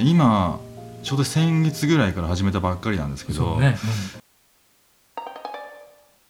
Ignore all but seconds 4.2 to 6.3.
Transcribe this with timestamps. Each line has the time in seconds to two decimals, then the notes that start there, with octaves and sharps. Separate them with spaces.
5.17 A#5
5.27 G5
5.36 D#5
5.45 G#5
5.54 D5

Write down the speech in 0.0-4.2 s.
今ちょうど先月ぐらいから始めたばっかりなんですけど、ね。